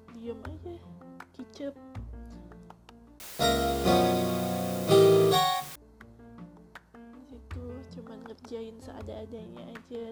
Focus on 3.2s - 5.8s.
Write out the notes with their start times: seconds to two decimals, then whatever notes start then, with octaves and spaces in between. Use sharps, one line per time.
3.40 C#2 A#3 A#4 E5 A#5
3.84 F#2 B2 F3 B3 C#4
4.88 A2 D#3 E3 G3 D#4 G4
5.31 C#5 F#5 G5 A#5 C#6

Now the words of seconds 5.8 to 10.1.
Situ cuman ngerjain seada-adanya aja.